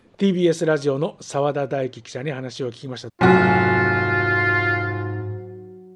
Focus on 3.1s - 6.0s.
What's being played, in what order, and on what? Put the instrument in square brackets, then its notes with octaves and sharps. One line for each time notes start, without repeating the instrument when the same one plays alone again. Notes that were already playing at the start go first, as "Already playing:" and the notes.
[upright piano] F1 F#4 [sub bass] G#2 [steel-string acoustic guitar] F#3 [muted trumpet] F4